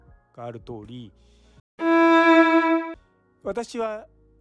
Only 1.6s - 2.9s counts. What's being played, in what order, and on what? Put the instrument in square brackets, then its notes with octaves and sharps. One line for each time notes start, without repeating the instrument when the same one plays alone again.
[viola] E4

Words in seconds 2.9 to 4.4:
私は